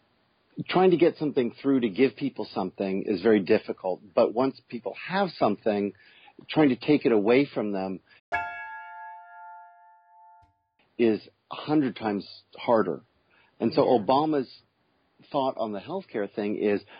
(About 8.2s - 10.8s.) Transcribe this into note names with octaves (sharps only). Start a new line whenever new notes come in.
F5 A5 F6 G#6 C#7 E7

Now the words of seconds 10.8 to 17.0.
is a hundred times harder. And so. Obama's thought on the healthcare thing is